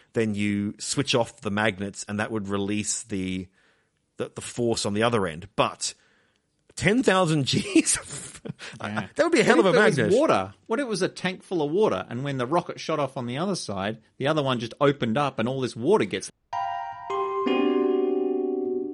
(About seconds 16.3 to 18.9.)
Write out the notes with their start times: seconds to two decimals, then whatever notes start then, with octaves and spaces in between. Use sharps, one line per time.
16.53 F5 G5 A#5 B5
17.10 G4 C6
17.46 B3 C4 D4 F#4 G4